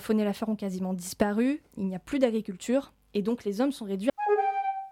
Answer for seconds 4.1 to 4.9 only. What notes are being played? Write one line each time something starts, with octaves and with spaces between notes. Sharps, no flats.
G#5
G#4
G5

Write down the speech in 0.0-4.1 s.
faune et la flore ont quasiment disparu. Il n'y a plus d'agriculture. Et donc les hommes sont réduits